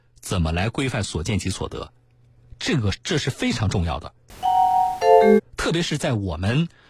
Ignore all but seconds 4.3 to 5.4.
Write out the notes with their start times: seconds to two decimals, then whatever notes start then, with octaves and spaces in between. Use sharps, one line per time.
4.43 F#5 G5 A#5
5.01 A4 C5 F5 A5
5.20 G#3 G4 A4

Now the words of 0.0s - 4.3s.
怎么来规范所见即所得，这个这是非常重要的。